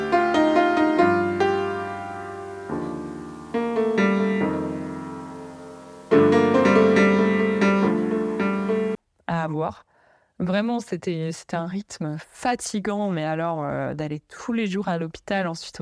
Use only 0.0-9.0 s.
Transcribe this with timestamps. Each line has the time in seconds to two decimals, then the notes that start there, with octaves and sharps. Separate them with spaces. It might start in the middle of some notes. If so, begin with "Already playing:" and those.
Already playing: D2 G4
0.12 F4
0.34 D#4
0.56 F4
0.77 D#4
0.97 G2 F3 F4
1.40 G4
2.69 D#2 D3 F3
3.54 A#3
3.76 A3
3.98 G3
4.19 A3
4.40 F2 D#3
6.11 G2 D3 F3 A3
6.32 A#3
6.54 C4
6.65 G3
6.75 A3
6.96 G3
7.19 A3
7.39 A3
7.61 G3
7.82 D2 D3 F3 A3
8.11 A3
8.40 G3
8.69 A3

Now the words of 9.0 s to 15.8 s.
à avoir. Vraiment, c'était un rythme fatigant, mais alors euh, d'aller tous les jours à l'hôpital, ensuite